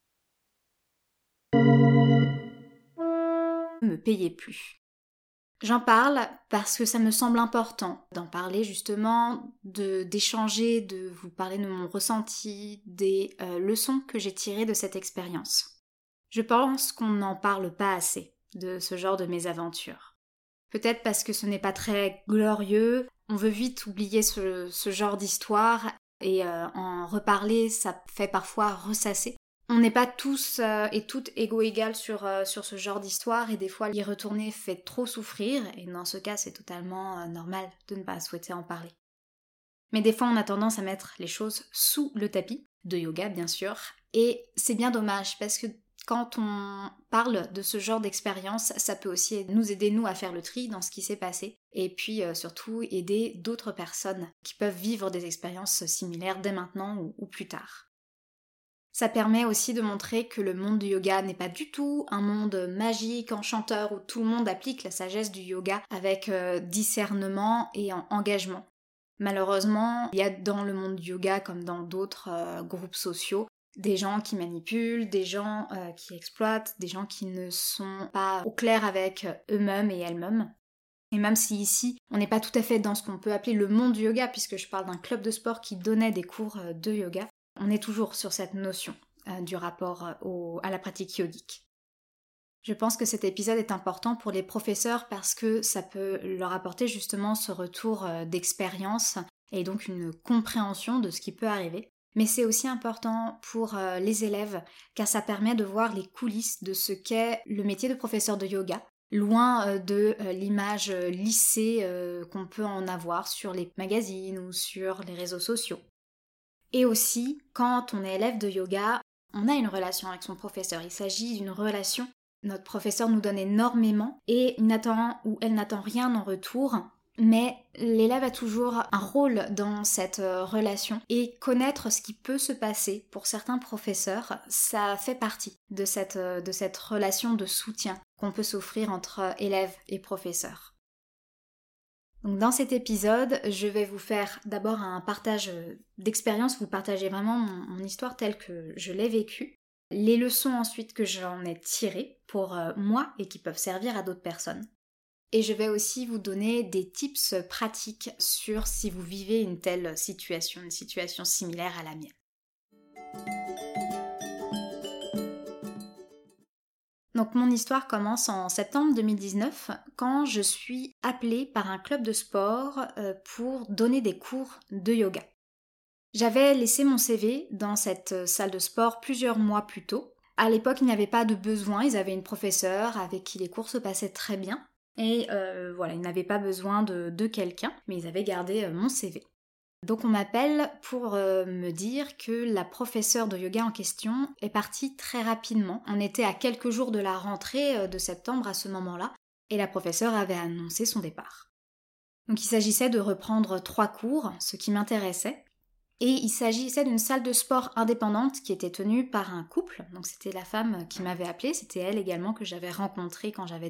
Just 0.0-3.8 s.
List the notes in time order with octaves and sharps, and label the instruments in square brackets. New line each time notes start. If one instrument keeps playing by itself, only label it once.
[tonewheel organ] C#3 A#3 B5
[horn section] E4